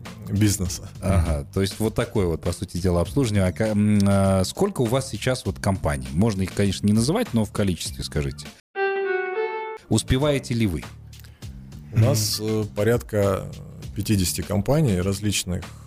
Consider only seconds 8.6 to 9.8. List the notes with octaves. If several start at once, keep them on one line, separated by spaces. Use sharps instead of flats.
G4
F#4
A4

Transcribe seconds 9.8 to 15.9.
Успеваете ли вы? У нас э, порядка 50 компаний различных,